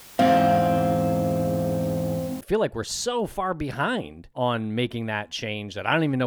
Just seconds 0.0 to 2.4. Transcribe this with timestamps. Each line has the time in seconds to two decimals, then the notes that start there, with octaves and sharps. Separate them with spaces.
0.19 E2 G#2 C4 F5